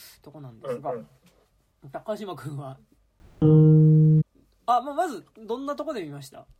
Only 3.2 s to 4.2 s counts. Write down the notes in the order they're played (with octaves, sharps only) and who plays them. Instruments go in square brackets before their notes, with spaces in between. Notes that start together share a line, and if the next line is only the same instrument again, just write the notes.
[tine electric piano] D#3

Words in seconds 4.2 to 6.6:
あ、まあ、まず、どんなとこで見ました？